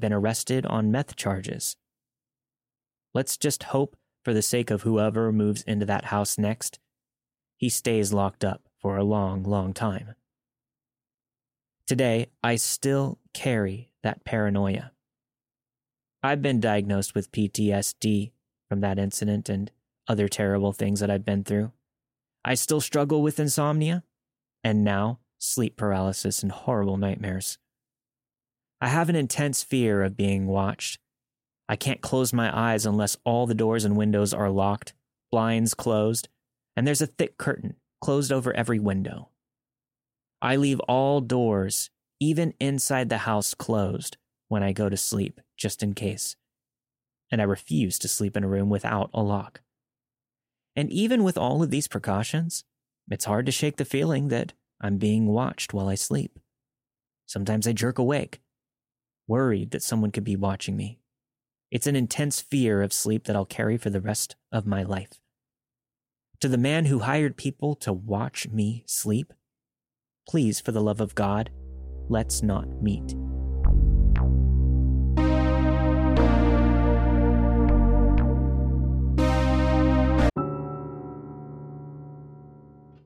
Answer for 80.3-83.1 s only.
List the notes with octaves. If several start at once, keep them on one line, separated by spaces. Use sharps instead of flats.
D#1 D2 C#4 E6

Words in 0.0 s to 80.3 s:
been arrested on meth charges. Let's just hope, for the sake of whoever moves into that house next, he stays locked up for a long, long time. Today, I still carry that paranoia. I've been diagnosed with PTSD from that incident and other terrible things that I've been through. I still struggle with insomnia, and now sleep paralysis and horrible nightmares. I have an intense fear of being watched. I can't close my eyes unless all the doors and windows are locked, blinds closed, and there's a thick curtain closed over every window. I leave all doors, even inside the house, closed when I go to sleep, just in case. And I refuse to sleep in a room without a lock. And even with all of these precautions, it's hard to shake the feeling that I'm being watched while I sleep. Sometimes I jerk awake, worried that someone could be watching me. It's an intense fear of sleep that I'll carry for the rest of my life. To the man who hired people to watch me sleep, please, for the love of God, let's not meet.